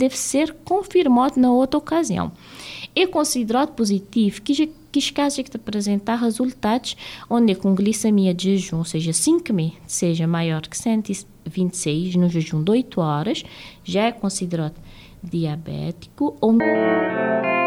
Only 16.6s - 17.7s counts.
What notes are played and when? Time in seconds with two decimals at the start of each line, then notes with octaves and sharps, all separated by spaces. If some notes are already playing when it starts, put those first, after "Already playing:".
Already playing: A2 D#4
16.75 F#3
17.10 C3 A3
17.44 F4